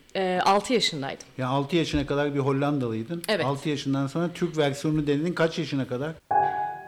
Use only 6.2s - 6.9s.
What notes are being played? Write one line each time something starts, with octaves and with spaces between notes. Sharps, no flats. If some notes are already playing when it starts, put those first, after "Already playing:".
F#5 G#5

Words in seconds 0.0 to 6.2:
e, 6 yaşındaydım. Yani 6 yaşına kadar bir Hollandalıydın. Evet. 6 yaşından sonra Türk versiyonunu denedin. Kaç yaşına kadar?